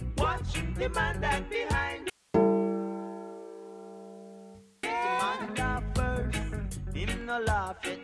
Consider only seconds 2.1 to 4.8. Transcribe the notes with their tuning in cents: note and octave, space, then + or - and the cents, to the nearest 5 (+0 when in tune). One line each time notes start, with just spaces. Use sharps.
G3 +0 E4 +35 A4 +35